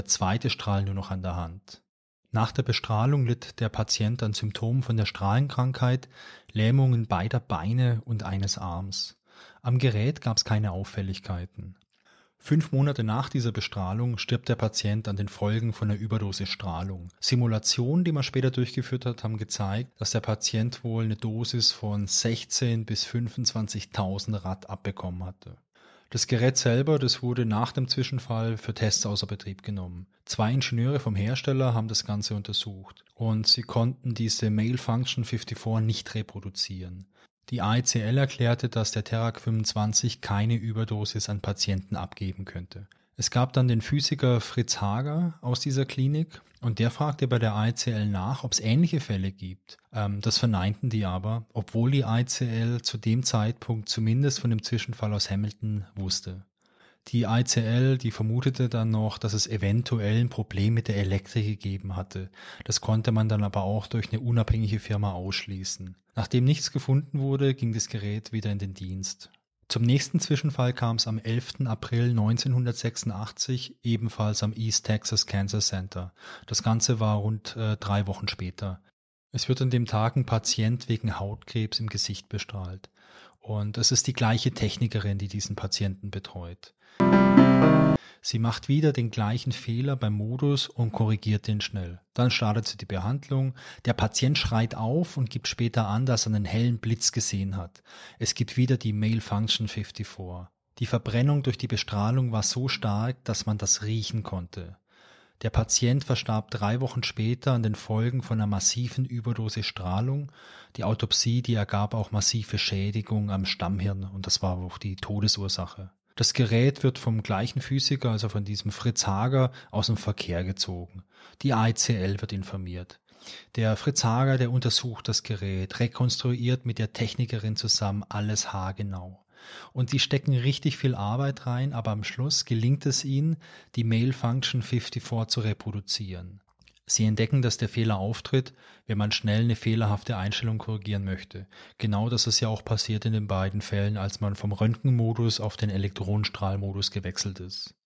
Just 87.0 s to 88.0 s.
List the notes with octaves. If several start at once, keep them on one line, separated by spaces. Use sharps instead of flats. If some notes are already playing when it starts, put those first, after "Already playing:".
Already playing: C3 F3 G3
G3
C3
D#3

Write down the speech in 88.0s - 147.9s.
Sie macht wieder den gleichen Fehler beim Modus und korrigiert den schnell. Dann startet sie die Behandlung. Der Patient schreit auf und gibt später an, dass er einen hellen Blitz gesehen hat. Es gibt wieder die Mail Function 54. Die Verbrennung durch die Bestrahlung war so stark, dass man das riechen konnte. Der Patient verstarb drei Wochen später an den Folgen von einer massiven Überdosis Strahlung. Die Autopsie, die ergab auch massive Schädigung am Stammhirn und das war auch die Todesursache. Das Gerät wird vom gleichen Physiker, also von diesem Fritz Hager, aus dem Verkehr gezogen. Die AICL wird informiert. Der Fritz Hager, der untersucht das Gerät, rekonstruiert mit der Technikerin zusammen alles haargenau. Und die stecken richtig viel Arbeit rein, aber am Schluss gelingt es ihnen, die Mail Function 54 zu reproduzieren. Sie entdecken, dass der Fehler auftritt, wenn man schnell eine fehlerhafte Einstellung korrigieren möchte. Genau das ist ja auch passiert in den beiden Fällen, als man vom Röntgenmodus auf den Elektronenstrahlmodus gewechselt ist.